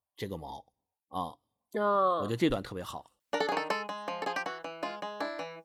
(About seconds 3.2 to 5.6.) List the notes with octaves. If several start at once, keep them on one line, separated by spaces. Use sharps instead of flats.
D4 A#4
A4
G#4
D#3 A4
G#3 A4
G#3
F3
A4
F3 G#4
G4
E3 F#4
E3
G#3 F4
G#3
D4 E4
E3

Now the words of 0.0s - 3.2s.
这个锚啊？啊，我觉得这段特别好。